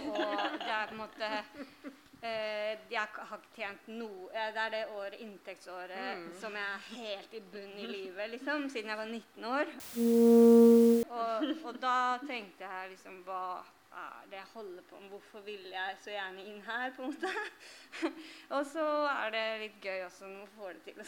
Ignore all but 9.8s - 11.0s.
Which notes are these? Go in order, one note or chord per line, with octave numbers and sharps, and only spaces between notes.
A#3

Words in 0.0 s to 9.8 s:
Og det er på en måte uh, Jeg har ikke tjent noe uh, Det er det året, inntektsåret mm. som jeg er helt i bunn i livet, liksom, siden jeg var 19 år.